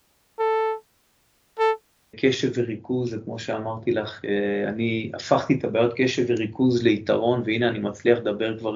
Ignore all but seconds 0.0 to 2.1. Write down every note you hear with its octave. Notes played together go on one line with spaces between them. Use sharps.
A4
A4